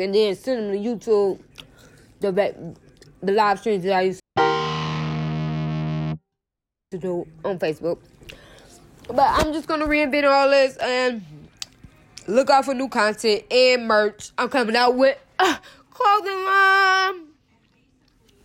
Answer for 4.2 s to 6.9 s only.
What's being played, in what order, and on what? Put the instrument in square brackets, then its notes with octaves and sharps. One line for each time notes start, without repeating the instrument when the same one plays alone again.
[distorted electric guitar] D#2 C6 [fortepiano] G4 A#4